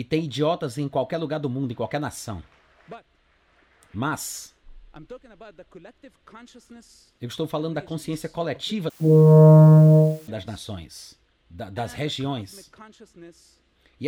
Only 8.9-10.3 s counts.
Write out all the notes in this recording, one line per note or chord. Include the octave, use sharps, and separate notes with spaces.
D#3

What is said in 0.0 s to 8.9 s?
tem idiotas em qualquer lugar do mundo, em qualquer nação. Mas eu estou falando da consciência coletiva